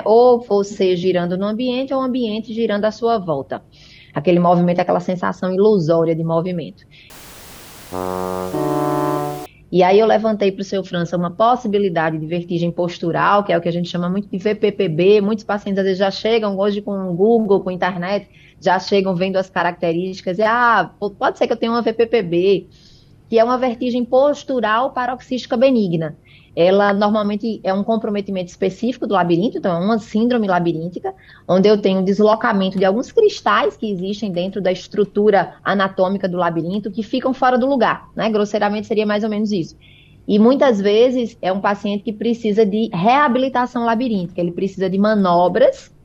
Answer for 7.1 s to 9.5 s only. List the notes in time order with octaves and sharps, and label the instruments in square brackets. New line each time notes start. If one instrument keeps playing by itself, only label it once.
[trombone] F#2
[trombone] D3 [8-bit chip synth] D#4 F#4 D#5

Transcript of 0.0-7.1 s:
Ou você girando no ambiente ou o ambiente girando à sua volta. Aquele movimento, aquela sensação ilusória de movimento.